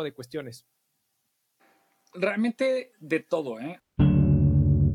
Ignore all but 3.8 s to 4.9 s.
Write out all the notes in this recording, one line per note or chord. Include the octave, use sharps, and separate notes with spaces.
F#1 D2 F#3 D4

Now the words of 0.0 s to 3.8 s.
de cuestiones? Realmente de todo, ¿eh?